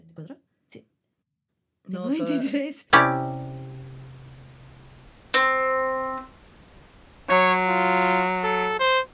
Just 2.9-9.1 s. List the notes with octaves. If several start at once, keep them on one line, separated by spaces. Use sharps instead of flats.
C3 C#4 E4 G4 D5
C4
F#3 C#5
F4
A4
C5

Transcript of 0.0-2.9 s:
¿24? No, Tengo toda- 23.